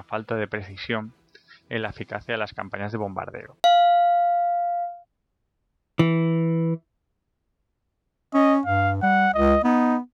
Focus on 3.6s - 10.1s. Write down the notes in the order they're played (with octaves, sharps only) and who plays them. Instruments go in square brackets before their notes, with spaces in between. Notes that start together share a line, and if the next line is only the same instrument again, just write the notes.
[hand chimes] F5
[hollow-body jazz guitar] E3
[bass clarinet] C#4 [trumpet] D#5
[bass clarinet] G2 [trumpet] F5
[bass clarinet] G3 [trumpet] F#5
[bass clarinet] C#2 [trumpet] D#5
[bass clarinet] B3 [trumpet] D#4